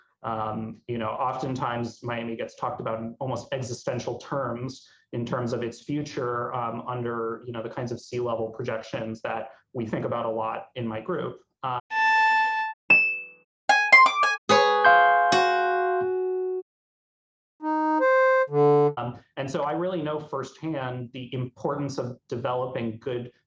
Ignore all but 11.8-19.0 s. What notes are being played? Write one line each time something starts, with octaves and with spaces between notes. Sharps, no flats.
A5
E7
G#5
C6
D6
G#5
G#4 B4 C#5
F5 C6 G6
F#4
D#4
C5
D3